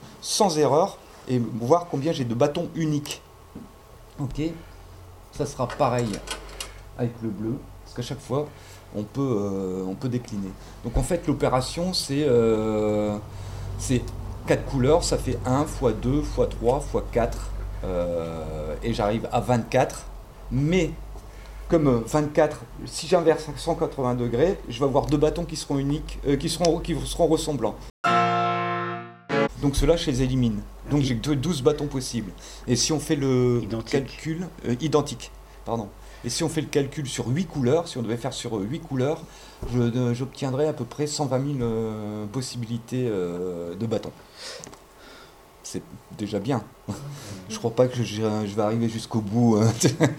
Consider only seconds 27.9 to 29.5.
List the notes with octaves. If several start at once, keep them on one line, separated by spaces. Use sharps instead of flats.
A#2 F3 F4 F5 E6 F6
C#3 E3 A3 C#4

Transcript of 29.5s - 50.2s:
Donc ceux-là, je les élimine. Donc j'ai 12 bâtons possibles. Et si on fait le calcul, euh, identique, pardon. Et si on fait le calcul sur 8 couleurs, si on devait faire sur 8 couleurs, j'obtiendrais à peu près 120 000 euh, possibilités euh, de bâtons. C'est déjà bien. Je crois pas que je, vais arriver jusqu'au bout